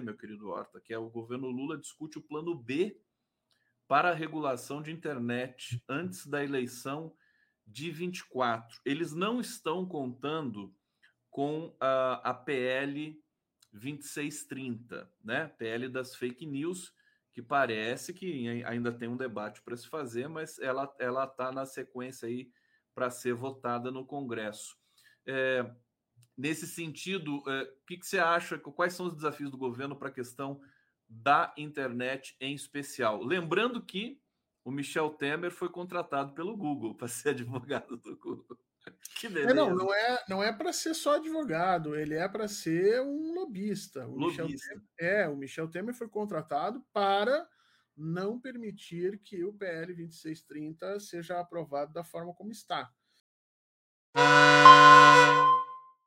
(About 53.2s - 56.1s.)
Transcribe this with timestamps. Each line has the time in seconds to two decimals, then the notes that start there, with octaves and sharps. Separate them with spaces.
54.17 D3 B4
54.65 C6